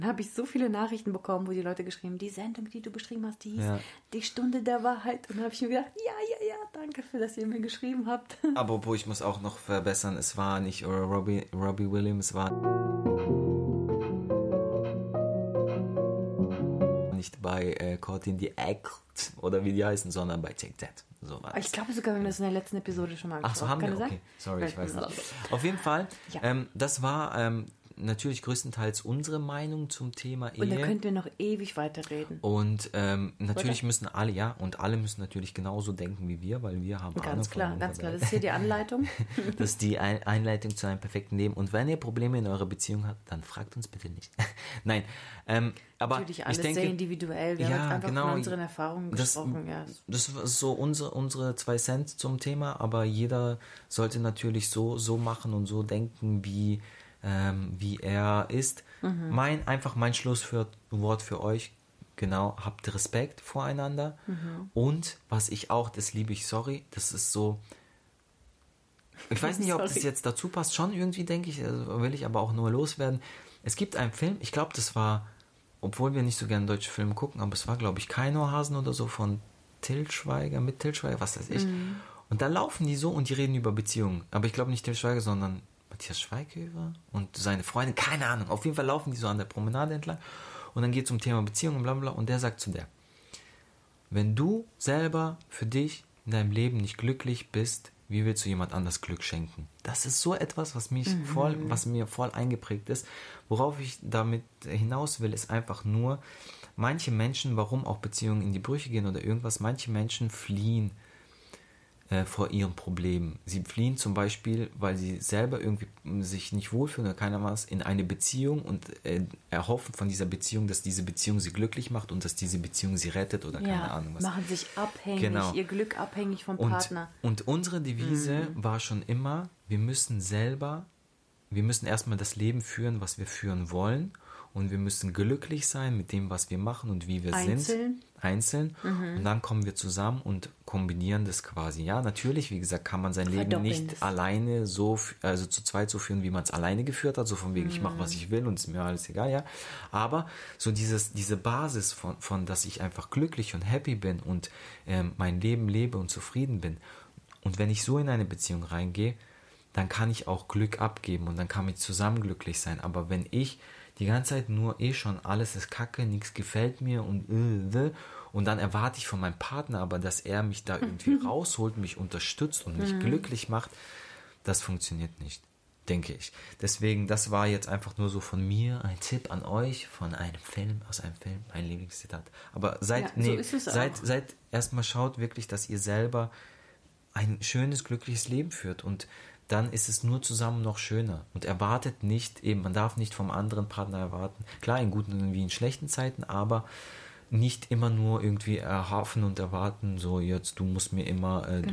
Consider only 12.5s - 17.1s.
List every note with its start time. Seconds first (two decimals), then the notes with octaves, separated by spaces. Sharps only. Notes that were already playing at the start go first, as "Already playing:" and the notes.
Already playing: A#2 F3 F#4
12.63 A#2 F#4
12.85 F3
13.05 F2 A#4
13.26 C3 F3
13.47 F2
13.68 C3 F3
13.89 A2 A4
14.10 F#3
14.30 A2 C5
14.51 F#3 C#5
14.72 A#2 C#5
14.94 F#3
15.14 A#2 D#5
15.35 F#3
15.55 A#2 C5
15.76 F#3
15.96 A#2 C#5
16.18 F#3
16.39 F#2
16.60 C#3 F3
16.80 F#2 C#5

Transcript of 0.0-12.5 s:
Und habe ich so viele Nachrichten bekommen, wo die Leute geschrieben, die Sendung, die du beschrieben hast, die hieß Ja. die Stunde der Wahrheit. Und habe ich mir gedacht, ja, ja, ja, danke für, dass ihr mir geschrieben habt. aber wo ich muss auch noch verbessern, es war nicht äh, Robbie, Robbie Williams war